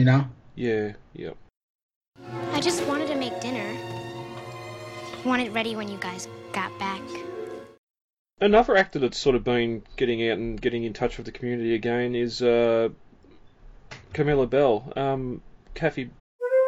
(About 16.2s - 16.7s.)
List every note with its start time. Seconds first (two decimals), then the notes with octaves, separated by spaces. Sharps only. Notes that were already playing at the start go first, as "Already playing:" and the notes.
16.41 B4
16.49 C5